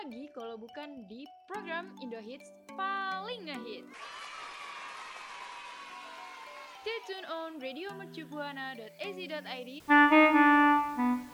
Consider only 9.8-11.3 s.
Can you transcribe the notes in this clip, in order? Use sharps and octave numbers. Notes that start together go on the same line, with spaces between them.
D4
D#4
D4
B3